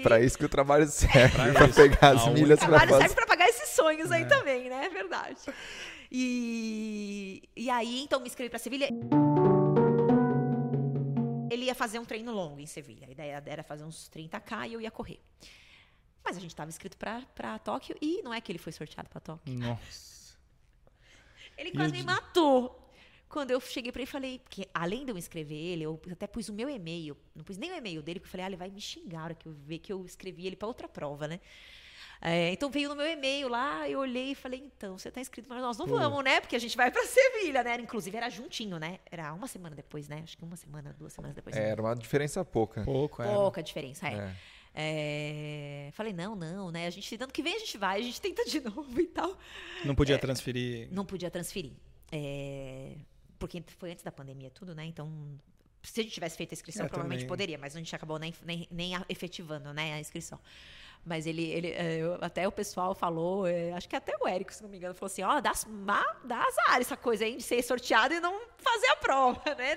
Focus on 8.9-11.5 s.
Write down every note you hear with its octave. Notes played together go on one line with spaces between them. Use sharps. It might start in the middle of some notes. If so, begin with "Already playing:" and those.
Already playing: A#3
B2
D3 D4
B2
F#4
D3 G3 G4
D3
A#3 A#4
A#3
A#4
C#3 B3 B4
C#3
A#3
C#3
C#3
A#3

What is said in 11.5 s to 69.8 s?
Ele ia fazer um treino longo em Sevilha. A ideia era fazer uns 30k e eu ia correr. Mas a gente estava inscrito para Tóquio e não é que ele foi sorteado para Tóquio. Nossa. Ele quase me matou. Quando eu cheguei para ele, falei, porque além de eu inscrever ele, eu até pus o meu e-mail, não pus nem o e-mail dele, porque eu falei, ah, ele vai me xingar a hora que eu ver que eu escrevi ele para outra prova, né? É, então veio no meu e-mail lá, eu olhei e falei, então, você está inscrito, mas nós não vamos, né? Porque a gente vai para Sevilha, né? Inclusive era juntinho, né? Era uma semana depois, né? Acho que uma semana, duas semanas depois. É, era uma diferença pouca. Pouco, é. Pouca diferença, é. é. É, falei, não, não, né? A gente, dando que vem, a gente vai, a gente tenta de novo e tal. Não podia é, transferir. Não podia transferir. É, porque foi antes da pandemia tudo, né? Então, se a gente tivesse feito a inscrição, é, provavelmente também. poderia, mas a gente acabou nem, nem, nem efetivando né, a inscrição. Mas ele, ele é, até o pessoal falou, é, acho que até o Érico, se não me engano, falou assim: ó, oh, dá, dá azar essa coisa aí de ser sorteado e não fazer a prova, né?